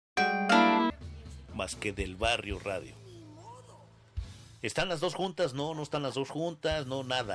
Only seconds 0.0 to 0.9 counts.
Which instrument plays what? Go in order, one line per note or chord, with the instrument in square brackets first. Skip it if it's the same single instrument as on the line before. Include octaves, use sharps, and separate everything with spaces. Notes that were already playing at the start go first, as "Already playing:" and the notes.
[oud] G3 G#3 F#4 [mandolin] G5
[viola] A#3 E4 [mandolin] D4 F5